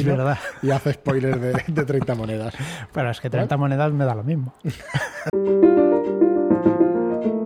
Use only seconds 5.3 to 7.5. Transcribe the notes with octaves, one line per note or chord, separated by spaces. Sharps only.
G3
G3
F4
D4
A#4
G3
F4
D4
F3
F3
F4
A#3
D#5
A3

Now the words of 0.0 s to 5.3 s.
Es verdad. Y hace spoiler de, de 30 monedas. Pero es que 30 monedas me da lo mismo.